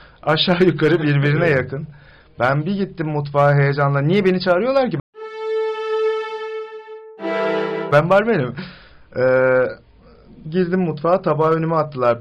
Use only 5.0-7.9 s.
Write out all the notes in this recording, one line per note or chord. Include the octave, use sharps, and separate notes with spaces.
A4
E3 G3 E4 G4 A4 A#4